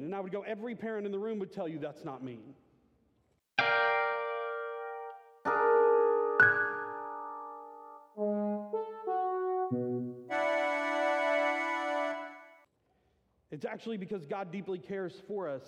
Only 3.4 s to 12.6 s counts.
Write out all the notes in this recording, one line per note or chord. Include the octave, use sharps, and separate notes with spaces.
A#4 D5 F5 G5
D4 G#4 A#4
F#6 G#6
G#3
A4
F#4
B2
D4 E4 D5 E5 F#5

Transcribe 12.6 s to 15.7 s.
It's actually because God deeply cares for us.